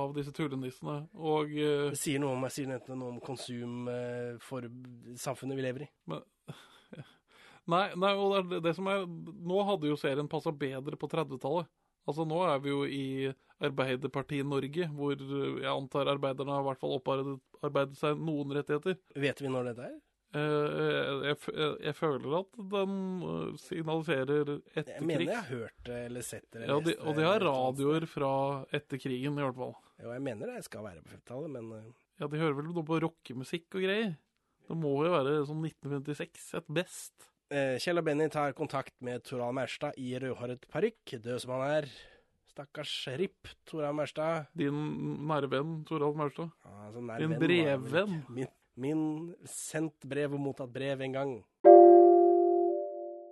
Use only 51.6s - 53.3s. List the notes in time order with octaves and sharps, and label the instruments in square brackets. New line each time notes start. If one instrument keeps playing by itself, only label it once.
[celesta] F4 G4 D5 F5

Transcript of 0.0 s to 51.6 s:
av disse tullenissene, og uh, Det sier noe om, jeg sier enten noe om konsum uh, for samfunnet vi lever i. men, Nei, nei, og det, er det- det som er Nå hadde jo serien passa bedre på 30-tallet. Altså, nå er vi jo i Arbeiderpartiet Norge, hvor eh, jeg antar arbeiderne har i hvert fall opparbeidet seg noen rettigheter. Vet vi når dette er? Eh, jeg, jeg, jeg føler at den eh, signaliserer etter Jeg mener jeg har hørt det eller sett det. eller Ja, de, og de har radioer fra etter krigen, i hvert fall. Jo, jeg mener det skal være på 50-tallet, men eh, Ja, de hører vel noe på rockemusikk og greier. Det må jo være sånn 1956, et best. eh, Kjell og Benny tar kontakt med Toral Maurstad i rødhåret parykk, død som han er. Stakkars RIP, Toral Maurstad. Din nære venn Toral Maurstad. Ja, altså, nær Din brevvenn. Min, min sendt brev og mottatt brev en gang.